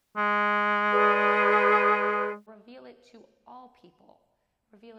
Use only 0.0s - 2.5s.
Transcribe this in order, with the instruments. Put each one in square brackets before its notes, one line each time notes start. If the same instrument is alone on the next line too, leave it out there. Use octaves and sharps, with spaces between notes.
[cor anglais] G#3
[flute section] G#4 B4 D5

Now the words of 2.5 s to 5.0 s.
reveal it to all people. Reveal